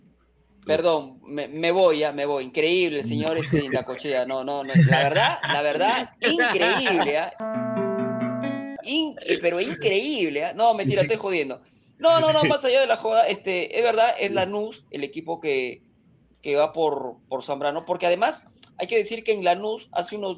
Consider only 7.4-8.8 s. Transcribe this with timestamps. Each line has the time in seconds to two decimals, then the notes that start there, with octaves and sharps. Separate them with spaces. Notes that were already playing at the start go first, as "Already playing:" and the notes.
Already playing: A3
7.54 B2
7.77 G3
7.99 B2
8.21 B2
8.43 C#4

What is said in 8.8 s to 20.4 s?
In- pero increíble, ¿ah? No, mentira, estoy jodiendo. No, no, no, más allá de la joda, este, es verdad, es Lanús, el equipo que, que va por, por Zambrano, porque además hay que decir que en Lanús hace unos